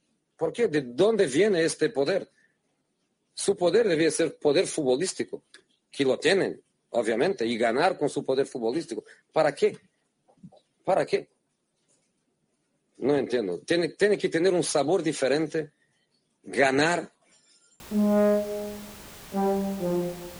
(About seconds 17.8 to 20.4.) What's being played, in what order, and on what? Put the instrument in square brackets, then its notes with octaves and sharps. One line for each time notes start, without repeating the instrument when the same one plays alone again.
[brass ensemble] G#3
G3
F3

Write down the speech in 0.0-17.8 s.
¿Por qué? ¿De dónde viene este poder? Su poder debe ser poder futbolístico, que lo tienen, obviamente, y ganar con su poder futbolístico. ¿Para qué? ¿Para qué? No entiendo. Tiene, tiene que tener un sabor diferente, ganar